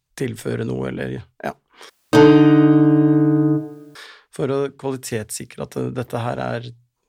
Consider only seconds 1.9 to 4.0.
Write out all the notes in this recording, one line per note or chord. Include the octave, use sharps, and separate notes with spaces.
D3 D#4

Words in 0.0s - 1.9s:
tilføre noe, eller ja,